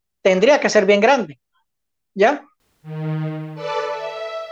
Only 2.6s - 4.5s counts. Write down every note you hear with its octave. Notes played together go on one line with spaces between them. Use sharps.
D#3
A4 B4 D5 A5 D6 E6
E5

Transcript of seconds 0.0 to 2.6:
tendría que ser bien grande, ¿ya?